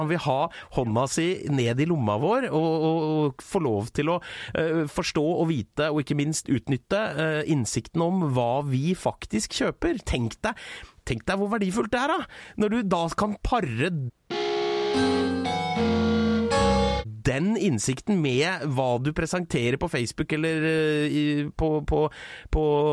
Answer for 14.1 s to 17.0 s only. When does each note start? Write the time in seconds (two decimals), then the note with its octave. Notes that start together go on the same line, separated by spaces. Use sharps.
14.31 F4 G#4
14.94 F#2 C4 G5
15.46 E3 F#5
15.76 F2 A3 A#4 F5
16.51 G1 C2 A4 B4 C#5 D5 G#5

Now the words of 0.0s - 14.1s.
Han vil ha hånda si ned i lomma vår og, og, og få lov til å uh, forstå og vite, og ikke minst utnytte, uh, innsikten om hva vi faktisk kjøper. Tenk deg Tenk deg hvor verdifullt det er, da! Når du da kan pare